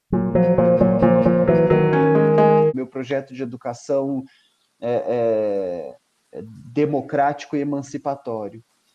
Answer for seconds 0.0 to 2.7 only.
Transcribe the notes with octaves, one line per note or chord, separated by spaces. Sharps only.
A#2 F#3
F3 F#3
A#2 F3
A#2 F#3
A#2 F3
A#2 F3
E3 F#3
D#3 F#3
C#4
G#3
G#3